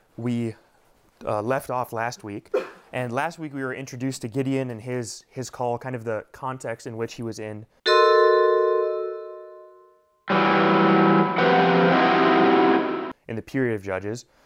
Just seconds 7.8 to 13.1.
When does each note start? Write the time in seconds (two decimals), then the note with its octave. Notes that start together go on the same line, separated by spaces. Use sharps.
7.86 F#4 A4 A#4 D#5 C6 E6
10.30 E3 F#3 G3
11.38 F3 C4 G4 B4 C5 F#5
11.91 C4 D#4 E4 F#4 G4 D#5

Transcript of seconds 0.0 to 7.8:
we uh, left off last week. And last week we were introduced to Gideon and his, his call, kind of the context in which he was in